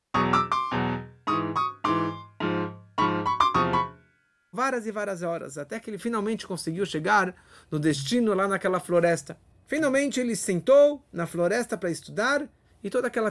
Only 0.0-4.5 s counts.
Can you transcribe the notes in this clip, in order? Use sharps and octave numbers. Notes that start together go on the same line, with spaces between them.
E2 B2 F#3 C#6 D#6
D6 E6
C6 D6
E2 B2 F#3
G#2 E3 C#6 D#6
C#6 D#6
G#2 E3 C6 D6
G#2 F3
G#2 F3 B5 C#6
B5 C#6
C6 D6
E2 C3 F3 C#6 D#6
B5 C#6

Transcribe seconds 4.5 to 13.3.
várias e várias horas, até que ele finalmente conseguiu chegar no destino lá naquela floresta. Finalmente ele sentou na floresta para estudar e toda aquela